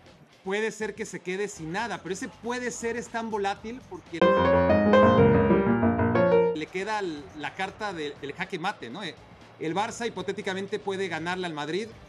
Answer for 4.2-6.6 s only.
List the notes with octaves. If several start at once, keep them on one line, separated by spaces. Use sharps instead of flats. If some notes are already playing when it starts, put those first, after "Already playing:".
G3 C5
F2
C#5
F2
G#2 D#5
G#3
C5
A#1
C#2 A#4
C#2
G3
A#2
A#1
A#1
F3 C#5
A#4